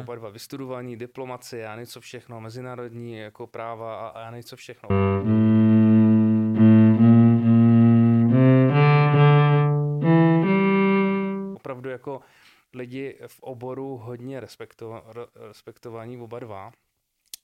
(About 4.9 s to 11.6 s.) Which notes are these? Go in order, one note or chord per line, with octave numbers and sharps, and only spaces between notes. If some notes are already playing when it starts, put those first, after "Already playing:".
Already playing: G2
A2
A2
A#2
A#2
C3
D3
D3
E3
G3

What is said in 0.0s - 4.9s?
oba dva vystudovaní, diplomacie, já něco všechno, mezinárodní jako práva a, a já něco všechno.